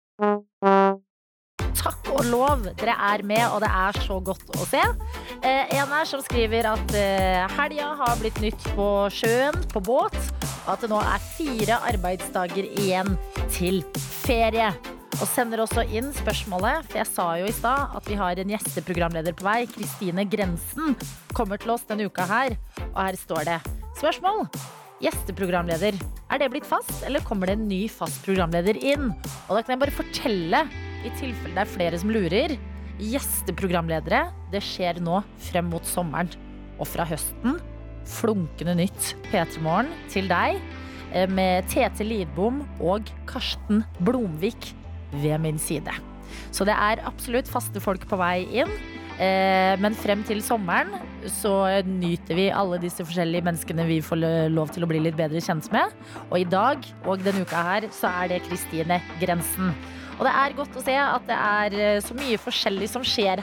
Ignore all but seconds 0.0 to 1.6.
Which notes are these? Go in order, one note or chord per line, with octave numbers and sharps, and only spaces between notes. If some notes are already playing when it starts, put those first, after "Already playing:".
G#3
G3